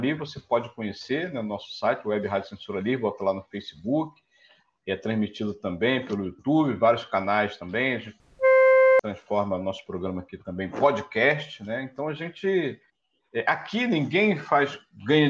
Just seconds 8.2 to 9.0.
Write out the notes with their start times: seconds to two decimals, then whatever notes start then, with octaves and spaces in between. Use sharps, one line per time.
8.41 C5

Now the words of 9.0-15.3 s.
transforma nosso programa aqui também em podcast, né? Então a gente é, aqui ninguém faz ganha